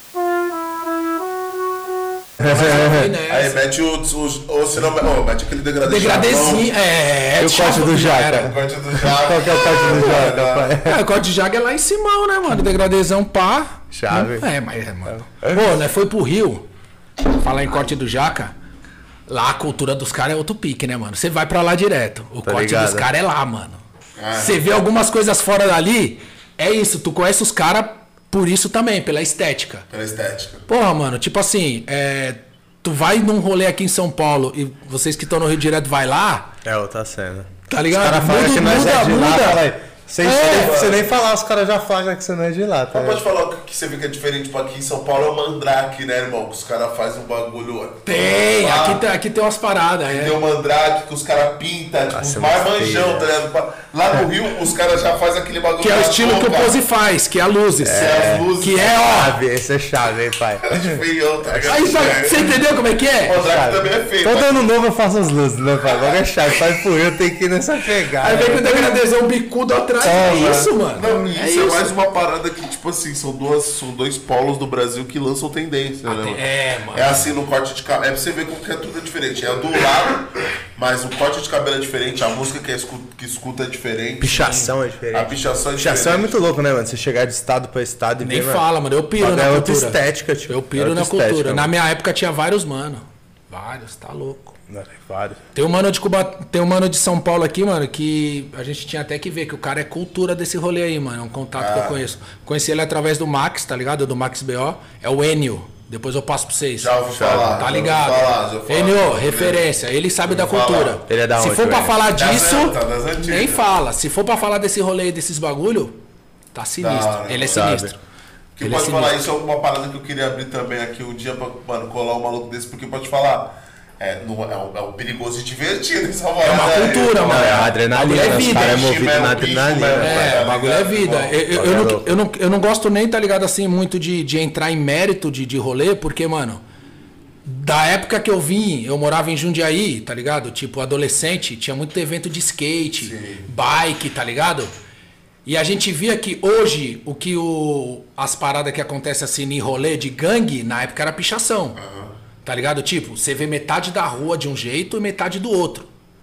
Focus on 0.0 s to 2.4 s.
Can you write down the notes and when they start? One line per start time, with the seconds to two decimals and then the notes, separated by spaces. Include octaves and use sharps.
0.16 F4
0.50 E4
0.85 E4
1.18 F#4
1.52 F#4
1.87 F#4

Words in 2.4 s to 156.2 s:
né? Foi Aí mete o. o ou se não, oh, mete aquele degradê. Degradezinho, é. E o corte do jaca? era. O corte do jaca. Qual que é o corte do Jaca, pai? É, o corte de jaga é lá em Simão, né, mano? Degradezão pá. Chave. Não- É, mas, é, mano. Pô, né, foi pro Rio, falar em corte do jaca. Lá a cultura dos caras é outro pique, né, mano? Você vai pra lá direto. O Tá corte ligado. dos caras é lá, mano. Ah. Você vê algumas coisas fora dali, é isso. Tu conhece os caras por isso também, pela estética. Pela estética. Porra, mano, tipo assim, é, tu vai num rolê aqui em São Paulo e vocês que estão no Rio direto vai lá, É outra cena. tá Os ligado? caras falam que nós é de lá, fala aí. Sem É. você nem falar, os caras já falam que você não é de lá, tá Mas pode falar o que você vê que é diferente, tipo, aqui em São Paulo é o mandrake, né, irmão? Que os caras fazem um bagulho. Tem, Ah, aqui, tem- aqui tem umas paradas, é. Tem o mandrake que os caras pintam, tipo, Nossa, os é mais muito manjão, feio, tá ligado? Lá no Rio, os caras já fazem aquele bagulho. Que é o estilo que o boca, Pose faz, que é a luzes. é, as luzes. Que é, ó. Chave, esse é chave, hein, pai? Feião, tá ligado? Aí, você entendeu como é que O é? mandrake também é feio. Todo mas- ano novo eu faço as luzes, né, pai? Agora é chave, sai pro Rio, tem que ir nessa pegada. Aí vem com o degradezão bicudo atrás. É, É, isso, mano. Não, é isso é, mais uma parada que, tipo assim, são, duas, são dois polos do Brasil que lançam tendência, né? mano? É, mano. É assim no corte de cabelo. É pra você ver como que é tudo diferente. É do lado, mas o corte de cabelo é diferente, a música que, é escuta, que escuta é diferente. Pichação é diferente. A pichação é Pichação é muito louco, né, mano? Você chegar de estado pra estado e Nem ver, fala, mano. Eu piro na é outra cultura. estética, tipo. Eu é piro outra na cultura. estética, Na minha época tinha vários, mano. Vários, tá louco. É Vários. Tem um mano de Cuba, tem um mano de São Paulo aqui, mano, que a gente tinha até que ver que o cara é cultura desse rolê aí, mano. É um contato que eu conheço. Conheci ele através do Max, tá ligado? Do Max BO. É o Enio. Depois eu passo pra vocês. Já ouvi falar. Tá ligado? falar. Enio, referência. Ele sabe da ouvi falar. cultura. Ele é da Se onde, for pra velho? falar disso, das antigas. nem fala. Se for pra falar desse rolê aí, desses bagulho, tá sinistro. ele é sabe? sinistro. Que Ele pode é falar isso é uma parada que eu queria abrir também aqui um dia pra mano, colar um maluco desse, porque pode falar. É, não, é, um, é um perigoso e divertido essa É uma cultura, tá mano. É a adrenalina, é vida. é Bicho movido mesmo, na adrenalina. É, o bagulho é vida. Eu, eu- eu bagulho é não, eu, não, eu não gosto nem, tá ligado, assim, muito de, de entrar em mérito de, de rolê, porque, mano, da época que eu vim, eu morava em Jundiaí, tá ligado? Tipo, adolescente, tinha muito evento de skate, bike, tá ligado? E a gente via que hoje, o que o, as paradas que acontecem assim em rolê de gangue, na época era pichação. Tá ligado? Tipo, você vê metade da rua de um jeito e metade do outro.